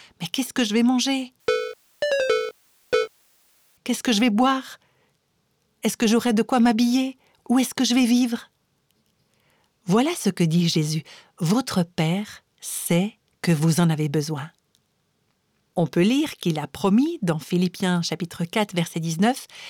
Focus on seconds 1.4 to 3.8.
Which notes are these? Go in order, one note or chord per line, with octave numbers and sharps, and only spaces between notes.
A4 B4
D5
C#5
C5
A4 B4
A4 B4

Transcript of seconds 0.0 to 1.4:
Mais qu'est-ce que je vais manger?